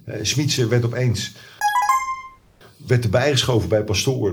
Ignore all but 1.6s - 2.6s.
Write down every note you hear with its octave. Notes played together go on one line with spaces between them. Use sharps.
G#5
G#6
B5
G#5
C6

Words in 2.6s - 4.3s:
werd erbij geschoven bij Pastoor.